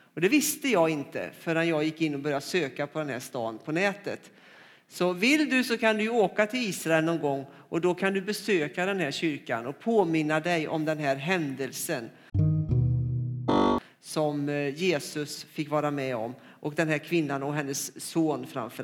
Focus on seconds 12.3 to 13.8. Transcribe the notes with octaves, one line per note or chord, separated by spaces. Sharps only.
G2 D#3
D#2 B2
G1